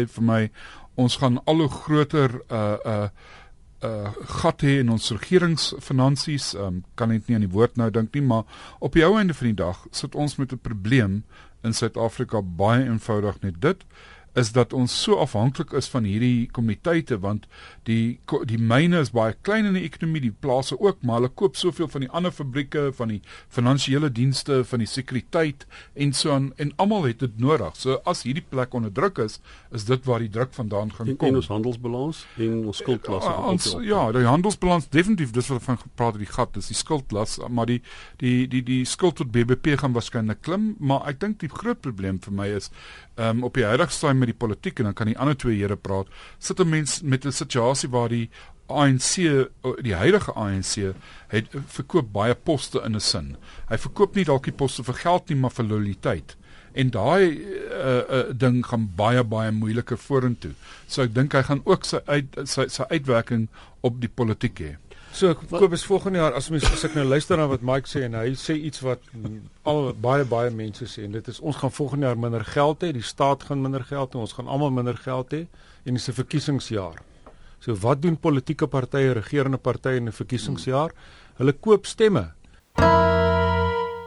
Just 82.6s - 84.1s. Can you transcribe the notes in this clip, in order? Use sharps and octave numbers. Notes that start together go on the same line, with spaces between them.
F2 A#3 E4 A#4 B5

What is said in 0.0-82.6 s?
vir my ons gaan al hoe groter uh uh uh gat hê in ons regeringsfinansies, um, kan net nie aan die woord nou dink nie, maar op die ou einde van die dag sit ons met 'n probleem in Suid-Afrika baie eenvoudig net dit. Is dat ons so afhanklik is van hierdie kommoditeite want die die myne is baie klein in die ekonomie, die plase ook, maar hulle koop soveel van die ander fabrieke, van die finansiële dienste, van die sekuriteit en so aan en almal het dit nodig. So as hierdie plek onder druk is, is dit waar die druk vandaan gaan kom. En ons handelsbalans en ons skuldklas. Uh, ons ja, die handelsbalans definitief dis wat van gepraat het die gat, dis die skuldklas, maar die die die die skuld tot BBP gaan waarskynlik klim, maar ek dink die groot probleem vir my is um, op die huidige stadium met die politiek en dan kan die ander twee here praat. Sit 'n mens met 'n situasie waar die ANC die huidige ANC het verkoop baie poste in 'n sin. Hy verkoop nie dalk die poste vir geld nie, maar vir lojaliteit. En daai uh, uh, ding gaan baie baie moeiliker vorentoe. So ek dink hy gaan ook sy uit sy sy uitwerking op die politiek hê. So Kobus volgende jaar as mens as ek nou luister na wat Mike sê en hy sê iets wat al baie baie mense sê en dit is ons gaan volgende jaar minder geld hê, die staat gaan minder geld hê, ons gaan almal minder geld hê en dis 'n verkiesingsjaar. So wat doen politieke partye, regerende partye in 'n verkiesingsjaar? Hulle koop stemme